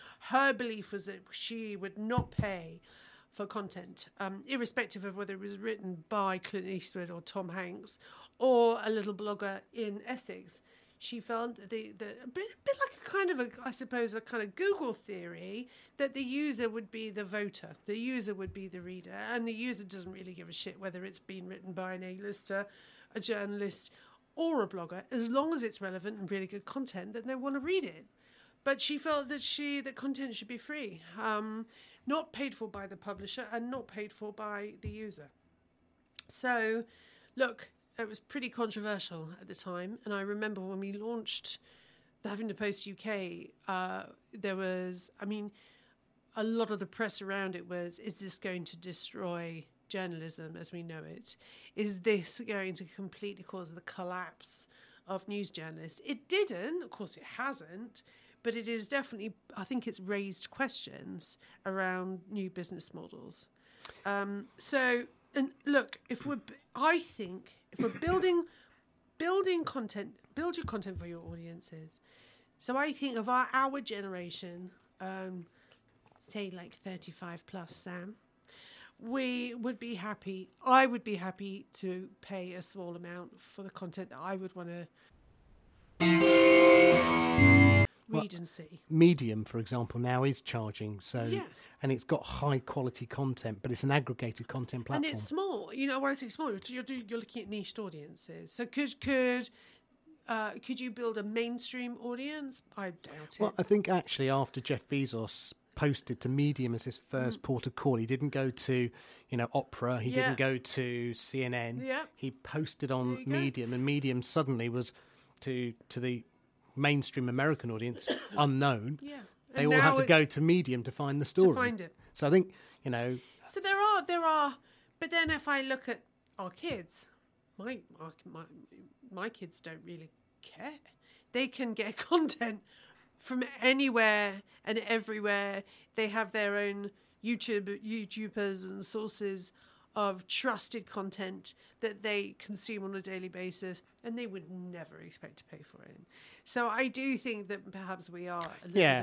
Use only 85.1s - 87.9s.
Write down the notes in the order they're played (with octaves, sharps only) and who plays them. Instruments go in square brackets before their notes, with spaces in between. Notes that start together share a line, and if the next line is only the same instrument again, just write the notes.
[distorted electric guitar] F3 [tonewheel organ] E4 C6 [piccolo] C#7
[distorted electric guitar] F4 G4 [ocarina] C5
[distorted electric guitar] E2
[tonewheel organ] G2 B2 [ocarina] C#4 [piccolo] C7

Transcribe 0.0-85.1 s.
Her belief was that she would not pay for content, um, irrespective of whether it was written by Clint Eastwood or Tom Hanks or a little blogger in Essex. she felt the the a bit, bit like a kind of a I suppose a kind of Google theory that the user would be the voter, the user would be the reader, and the user doesn't really give a shit whether it's been written by an A-lister, a journalist, or a blogger, as long as it's relevant and really good content, then they want to read it. But she felt that she that content should be free, um, not paid for by the publisher and not paid for by the user. So, look, it was pretty controversial at the time, and I remember when we launched the Huffington Post UK, uh, there was, I mean, a lot of the press around it was: is this going to destroy journalism as we know it? Is this going to completely cause the collapse of news journalists? It didn't, of course, it hasn't. But it is definitely, I think it's raised questions around new business models. Um, so, and look, if we're, I think if we're building, building content, build your content for your audiences. So I think of our our generation, um, say like thirty five plus, Sam, we would be happy. I would be happy to pay a small amount for the content that I would want to